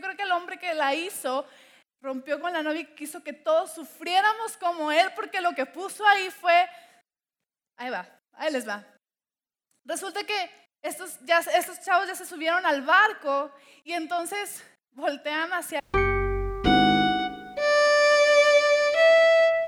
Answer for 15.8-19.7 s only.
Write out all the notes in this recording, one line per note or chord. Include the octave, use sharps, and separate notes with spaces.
F#1 G4 C#7
G#1 C#4 E4 F#5
D5
E5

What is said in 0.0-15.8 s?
creo que el hombre que la hizo rompió con la novia y quiso que todos sufriéramos como él, porque lo que puso ahí fue, ahí va, ahí les va. Resulta que estos, ya, estos chavos ya se subieron al barco y entonces voltean hacia